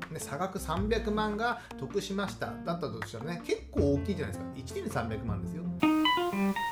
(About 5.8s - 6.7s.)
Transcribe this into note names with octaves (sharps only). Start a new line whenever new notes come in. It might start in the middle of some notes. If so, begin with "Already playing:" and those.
D#4
B5
F4
G3
A#5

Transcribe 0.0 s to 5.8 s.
で差額300万が得しました。だったとしたらね、結構大きいじゃないですか。1年で300万ですよ。